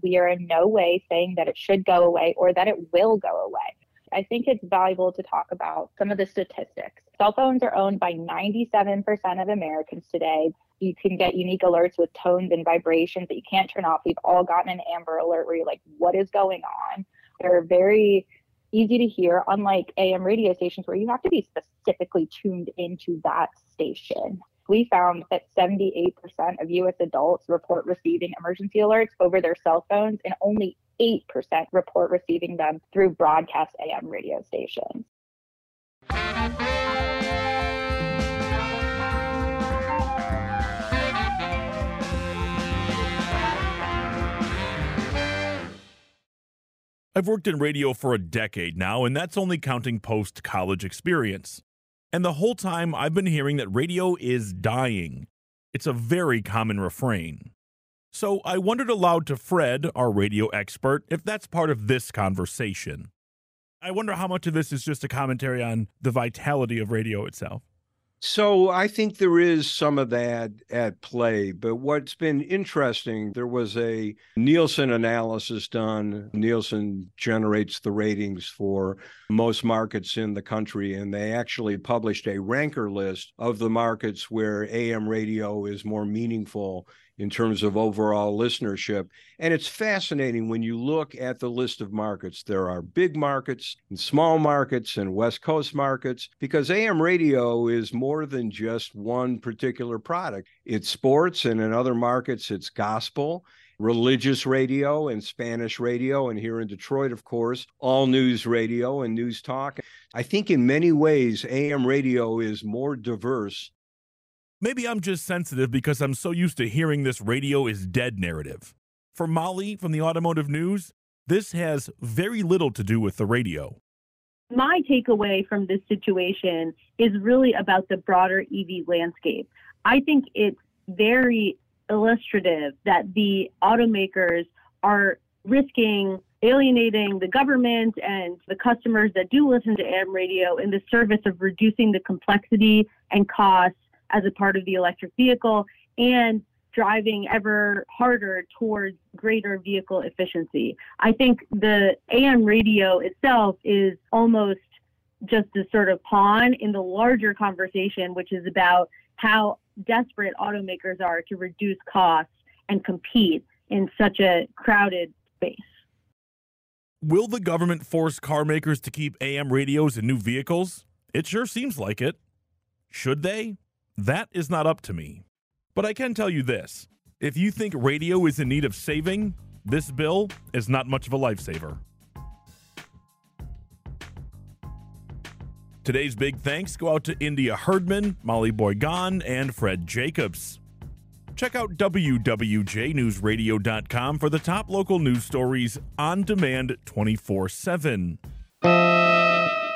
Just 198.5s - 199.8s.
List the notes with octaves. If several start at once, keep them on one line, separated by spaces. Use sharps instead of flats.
F3 D#5 E5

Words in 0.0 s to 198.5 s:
We are in no way saying that it should go away or that it will go away. I think it's valuable to talk about some of the statistics. Cell phones are owned by 97% of Americans today. You can get unique alerts with tones and vibrations that you can't turn off. We've all gotten an Amber alert where you're like, what is going on? They're very easy to hear, unlike AM radio stations where you have to be specifically tuned into that station we found that 78% of US adults report receiving emergency alerts over their cell phones, and only 8% report receiving them through broadcast AM radio stations. I've worked in radio for a decade now, and that's only counting post college experience. And the whole time I've been hearing that radio is dying. It's a very common refrain. So I wondered aloud to Fred, our radio expert, if that's part of this conversation. I wonder how much of this is just a commentary on the vitality of radio itself. So I think there is some of that at play. But what's been interesting, there was a Nielsen analysis done. Nielsen generates the ratings for most markets in the country, and they actually published a ranker list of the markets where AM radio is more meaningful in terms of overall listenership. And it's fascinating when you look at the list of markets. There are big markets and small markets and West Coast markets because AM radio is more than just one particular product. It's sports, and in other markets, it's gospel religious radio and Spanish radio, and here in Detroit, of course, all news radio and news talk. I think in many ways, AM radio is more diverse Maybe I'm just sensitive because I'm so used to hearing this radio is dead narrative. For Molly from the Automotive News, this has very little to do with the radio. My takeaway from this situation is really about the broader EV landscape. I think it's very illustrative that the automakers are risking alienating the government and the customers that do listen to AM radio in the service of reducing the complexity and costs as a part of the electric vehicle and driving ever harder towards greater vehicle efficiency. I think the AM radio itself is almost just a sort of pawn in the larger conversation, which is about how desperate automakers are to reduce costs and compete in such a crowded space. Will the government force car makers to keep AM radios in new vehicles? It sure seems like it. Should they? That is not up to me. But I can tell you this if you think radio is in need of saving, this bill is not much of a lifesaver. Today's big thanks go out to India Herdman, Molly Boigon, and Fred Jacobs. Check out WWJNewsRadio.com for the top local news stories on demand 24 7.